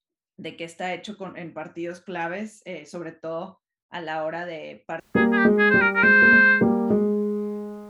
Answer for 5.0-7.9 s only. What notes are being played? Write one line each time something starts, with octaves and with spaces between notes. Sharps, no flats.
G3 A#3 G#4
G#4
G4
G#3
G#4
G3 C5
A#4
A#4
G#3 C5
A#3
G#3
G3 A#3
G#3